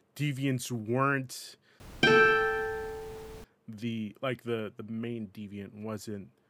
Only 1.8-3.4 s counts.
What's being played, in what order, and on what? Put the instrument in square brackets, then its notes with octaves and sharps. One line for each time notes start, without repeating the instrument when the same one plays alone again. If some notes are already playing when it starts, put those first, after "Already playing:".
[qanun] A4 G5